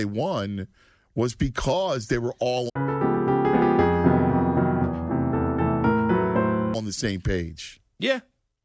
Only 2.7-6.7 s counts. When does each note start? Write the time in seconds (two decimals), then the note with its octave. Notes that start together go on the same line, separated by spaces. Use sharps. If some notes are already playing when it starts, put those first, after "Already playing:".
2.75 C#3 B4
2.88 A4
3.01 F3 G#3 B3 G4
3.14 G4
3.27 C#3 G4
3.45 G#4
3.53 F3 G#3 B3
3.62 G4
3.78 F2 G#4
4.04 C3 D#3 F#3 B3
4.31 F2
4.56 C3 D#3 F#3 B3
4.81 E2
5.08 C3 E3 A3
5.33 E2 A4
5.58 C3 E3 A3 A4
5.84 A2 A#4
6.09 F#3 A3 B4
6.35 A2 C5